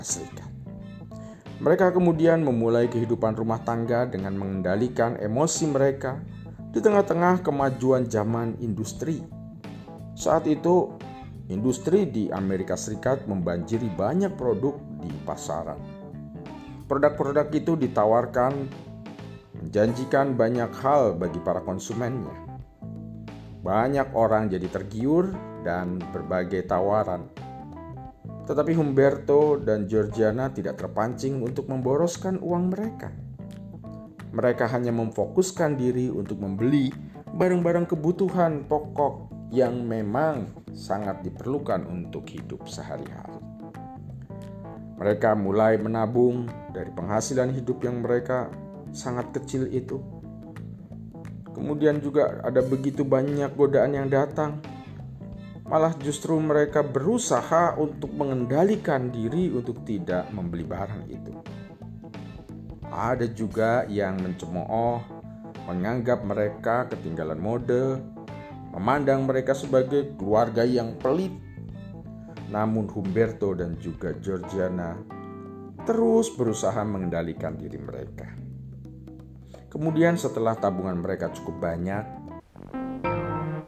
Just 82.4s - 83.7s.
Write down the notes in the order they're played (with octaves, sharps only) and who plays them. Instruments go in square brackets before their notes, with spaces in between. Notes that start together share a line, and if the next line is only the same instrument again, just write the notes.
[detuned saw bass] F#1
[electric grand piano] C4
[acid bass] A1 [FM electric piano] G#2 A#5 E6 [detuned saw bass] D#3 [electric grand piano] F3 C5 D7